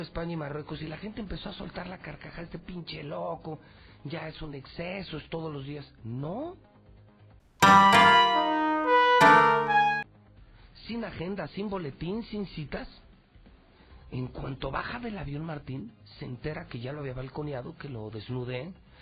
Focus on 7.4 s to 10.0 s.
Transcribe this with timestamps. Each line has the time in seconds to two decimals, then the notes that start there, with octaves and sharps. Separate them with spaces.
7.62 G3 B5
7.93 A#3 F4
8.35 D#4
8.86 B4
9.21 D3 A3 D4 A#4
9.68 G#5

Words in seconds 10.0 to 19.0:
Sin agenda, sin boletín, sin citas. En cuanto baja del avión Martín, se entera que ya lo había balconeado, que lo desnudé,